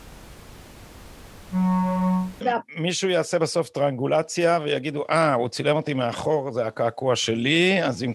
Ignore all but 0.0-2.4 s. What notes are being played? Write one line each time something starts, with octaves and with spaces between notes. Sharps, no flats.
F#3